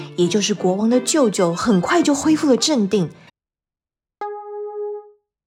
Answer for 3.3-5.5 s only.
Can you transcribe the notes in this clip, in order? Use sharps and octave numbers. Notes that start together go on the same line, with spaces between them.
G#4